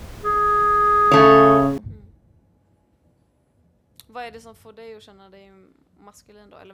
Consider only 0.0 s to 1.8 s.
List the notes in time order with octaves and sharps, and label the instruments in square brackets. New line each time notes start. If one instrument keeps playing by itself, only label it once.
[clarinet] G#4
[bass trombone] C#3 [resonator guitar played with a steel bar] A3 C#5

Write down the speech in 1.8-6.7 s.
Mm. Vad är det som får dig att känna dig maskulin då? Eller